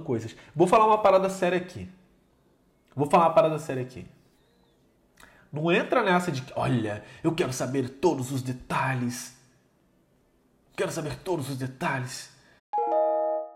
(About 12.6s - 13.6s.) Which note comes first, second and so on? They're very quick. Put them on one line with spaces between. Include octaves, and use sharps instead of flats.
G#5 A#4 F5 E4 D#5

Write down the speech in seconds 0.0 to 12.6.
coisas. Vou falar uma parada séria aqui. Vou falar uma parada séria aqui. Não entra nessa de olha, eu quero saber todos os detalhes. Quero saber todos os detalhes,